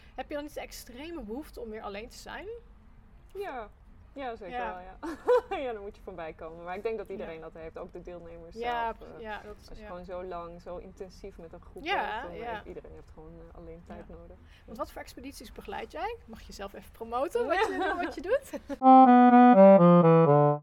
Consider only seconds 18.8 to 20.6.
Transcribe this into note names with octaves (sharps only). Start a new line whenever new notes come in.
C4
B3
B3
G3
F3
E3
D3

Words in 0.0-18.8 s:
Heb je dan niet de extreme behoefte om weer alleen te zijn? Ja, ja zeker Ja. wel. Ja. ja, dan moet je voorbij komen. Maar ik denk dat iedereen Ja. dat heeft, ook de deelnemers Ja, zelf. eh, ja, dat, als je gewoon zo lang, zo intensief met een groep Ja, dan heeft iedereen heeft gewoon eh, alleen tijd nodig. Want wat voor expedities begeleid jij? Mag je zelf even promoten wat je, wat je doet?